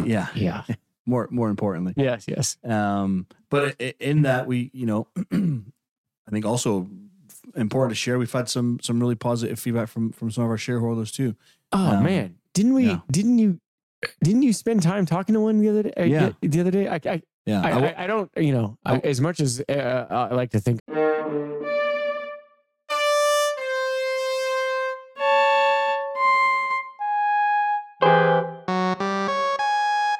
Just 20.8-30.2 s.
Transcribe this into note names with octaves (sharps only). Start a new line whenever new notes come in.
D#3
D3
D5
D5
C5
C#5 A5
C6
G#5
E3 G4 G#4 C5
F#3
G3
C#5
G#5